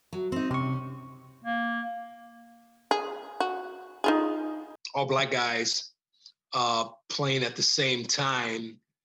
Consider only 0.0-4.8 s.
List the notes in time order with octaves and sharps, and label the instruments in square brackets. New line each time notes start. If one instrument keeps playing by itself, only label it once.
[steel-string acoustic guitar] F#3
C4 D#4
[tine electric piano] C3 C#6 [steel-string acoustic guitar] C#4
[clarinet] A#3
[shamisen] G#4
F#4
D#4 F4 G#4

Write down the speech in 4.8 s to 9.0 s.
all black guys uh, playing at the same time